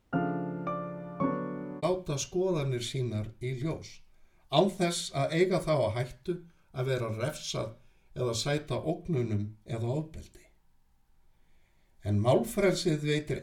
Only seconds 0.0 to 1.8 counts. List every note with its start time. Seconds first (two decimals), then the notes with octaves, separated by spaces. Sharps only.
0.13 C#3 F3 A3 D4 F5 F6
0.67 D5 D6
1.20 D3 F#3 B3 D4 C#5 C#6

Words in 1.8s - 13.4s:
láta skoðanir sínar í ljós, án þess að eiga þá að hættu að vera refsað eða sæta ógnunum eða ofbeldi. En málfrelsið veitir